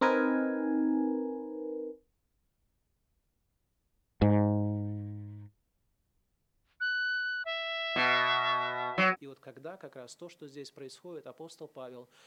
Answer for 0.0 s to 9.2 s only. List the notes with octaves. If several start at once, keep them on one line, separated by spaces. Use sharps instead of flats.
C4 D#4 A#4 B4 G#5
G#2
F#6
E5
B2
F#3